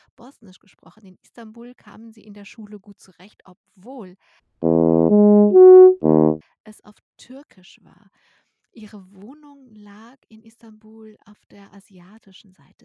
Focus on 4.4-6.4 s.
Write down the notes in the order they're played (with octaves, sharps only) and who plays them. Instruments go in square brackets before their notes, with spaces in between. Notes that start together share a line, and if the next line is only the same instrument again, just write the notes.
[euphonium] E2
G#3
F#4
D#2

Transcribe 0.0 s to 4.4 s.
Bosnisch gesprochen. In Istanbul kamen Sie in der Schule gut zurecht, obwohl